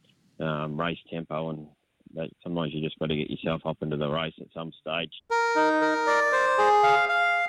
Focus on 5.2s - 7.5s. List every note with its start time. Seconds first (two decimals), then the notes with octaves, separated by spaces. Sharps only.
5.31 A#4
5.56 D#4
5.81 A#4
6.07 D5
6.32 C5
6.58 G#4
6.83 F5
7.09 F5